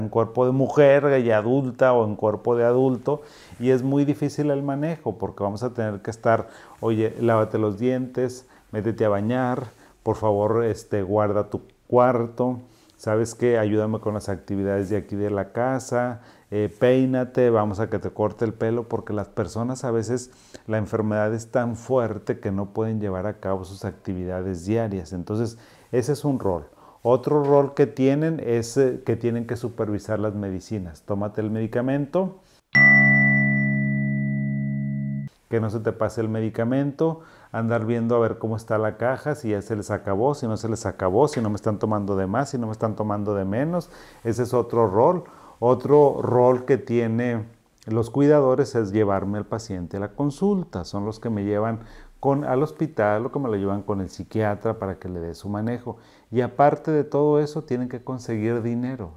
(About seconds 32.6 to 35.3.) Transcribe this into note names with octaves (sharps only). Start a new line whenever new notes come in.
C#2 B6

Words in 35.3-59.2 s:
que no se te pase el medicamento, andar viendo a ver cómo está la caja, si ya se les acabó, si no se les acabó, si no me están tomando de más, si no me están tomando de menos. Ese es otro rol. Otro rol que tiene los cuidadores es llevarme al paciente a la consulta. Son los que me llevan con, al hospital o que me lo llevan con el psiquiatra para que le dé su manejo. Y aparte de todo eso, tienen que conseguir dinero.